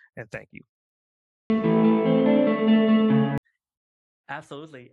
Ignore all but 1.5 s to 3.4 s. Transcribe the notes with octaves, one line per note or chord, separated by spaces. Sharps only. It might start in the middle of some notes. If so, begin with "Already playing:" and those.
Already playing: A3
E3
A3
C4
D4
A3
A3
A3
C#3